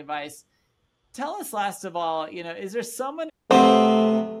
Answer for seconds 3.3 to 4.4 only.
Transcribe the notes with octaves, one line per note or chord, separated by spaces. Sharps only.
C3 F#3 A3 B3 C4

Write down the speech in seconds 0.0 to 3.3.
advice. Tell us last of all, you know, is there someone